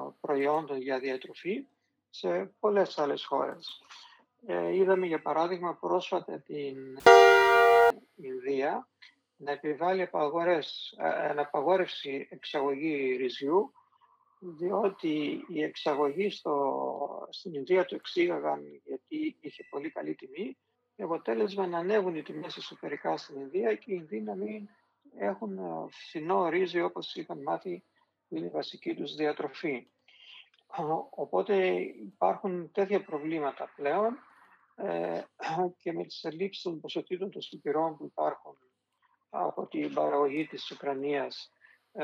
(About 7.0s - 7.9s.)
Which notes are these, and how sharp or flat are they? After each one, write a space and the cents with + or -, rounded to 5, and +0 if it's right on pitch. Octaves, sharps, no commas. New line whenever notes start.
G4 +0 A#4 +20 F5 -15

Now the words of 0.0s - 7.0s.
προϊόντων για διατροφή σε πολλές άλλες χώρες. Ε, είδαμε για παράδειγμα πρόσφατα την